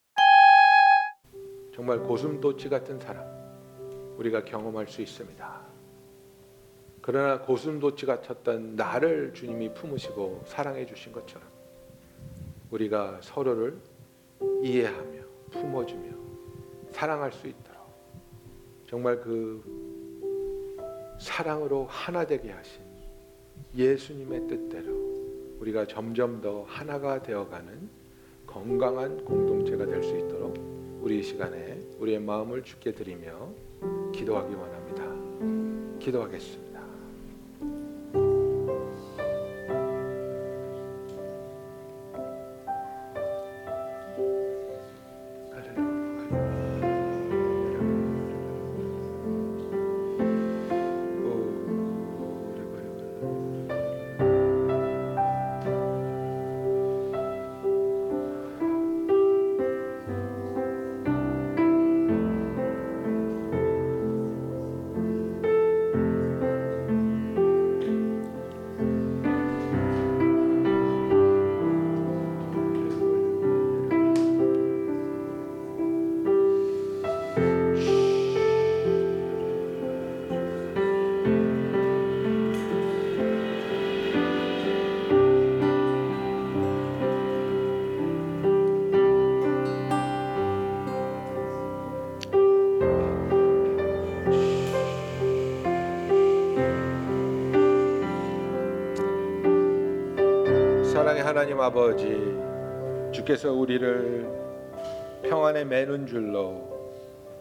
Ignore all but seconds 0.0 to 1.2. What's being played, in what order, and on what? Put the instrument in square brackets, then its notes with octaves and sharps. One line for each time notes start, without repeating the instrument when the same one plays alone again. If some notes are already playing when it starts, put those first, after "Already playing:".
[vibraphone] G5 [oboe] G#5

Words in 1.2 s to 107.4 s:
정말 고슴도치 같은 사람, 우리가 경험할 수 있습니다. 그러나 고슴도치 같았던 나를 주님이 품으시고 사랑해 주신 것처럼 우리가 서로를 이해하며 품어주며 사랑할 수 있도록 정말 그 사랑으로 하나 되게 하신 예수님의 뜻대로 우리가 점점 더 하나가 되어가는 건강한 공동체가 될수 있도록 우리 이 시간에 우리의 마음을 주께 드리며 기도하기 원합니다. 기도하겠습니다. 하나님 아버지 주께서 우리를 평안에 매는 줄로